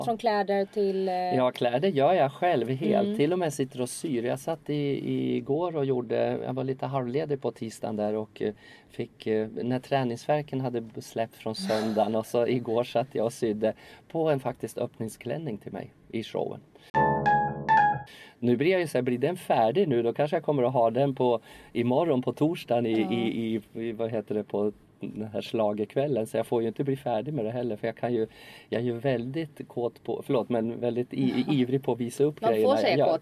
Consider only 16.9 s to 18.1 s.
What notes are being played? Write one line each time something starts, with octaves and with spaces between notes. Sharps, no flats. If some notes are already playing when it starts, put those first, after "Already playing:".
D2 C#3 E3 G#3 A5
G#5
A5
G#5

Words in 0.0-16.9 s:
från kläder till... eh, Ja, kläder gör jag själv helt. Till och med sitter och syr. Jag satt i, igår och gjorde, jag var lite halvledig på tisdagen där och eh, fick, eh, när träningsverken hade släppt från söndagen och så igår satt jag och sydde på en faktiskt öppningsklänning till mig i showen.